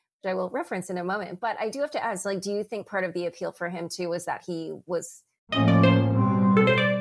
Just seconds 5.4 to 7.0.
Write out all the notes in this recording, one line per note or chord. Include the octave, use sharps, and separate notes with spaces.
A2 F3 A#3 C#4 D#5
D5
C5
B2 G3 C4
A4
C5
D5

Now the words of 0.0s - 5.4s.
which I will reference in a moment. But I do have to ask, like, do you think part of the appeal for him too was that he was